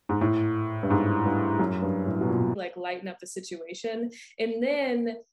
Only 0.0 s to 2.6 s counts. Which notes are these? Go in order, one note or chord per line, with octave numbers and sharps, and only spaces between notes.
G#2
A2
G2
G#2
G2
F#2
G2
A2
B2
A#2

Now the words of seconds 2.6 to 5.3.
like lighten up the situation. And then